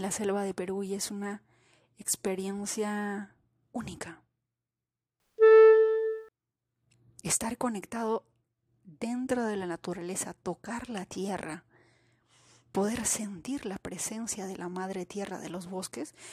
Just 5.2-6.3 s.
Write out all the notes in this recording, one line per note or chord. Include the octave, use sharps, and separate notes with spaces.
A4